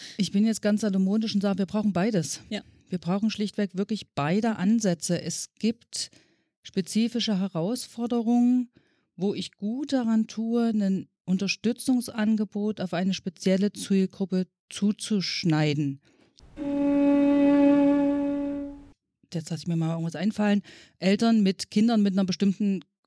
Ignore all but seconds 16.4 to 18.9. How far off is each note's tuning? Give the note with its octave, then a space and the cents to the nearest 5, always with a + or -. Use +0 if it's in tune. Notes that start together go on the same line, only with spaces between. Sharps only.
C#4 +40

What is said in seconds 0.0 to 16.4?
Ich bin jetzt ganz salomonisch und sage, wir brauchen beides. Ja. Wir brauchen schlichtweg wirklich beide Ansätze. Es gibt spezifische Herausforderungen, wo ich gut daran tue, ein Unterstützungsangebot auf eine spezielle Zielgruppe zuzuschneiden.